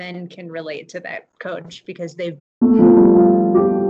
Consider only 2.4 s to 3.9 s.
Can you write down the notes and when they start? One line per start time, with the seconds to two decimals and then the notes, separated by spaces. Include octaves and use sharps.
2.61 A3
2.79 F3
2.96 G3
3.14 F4
3.54 G4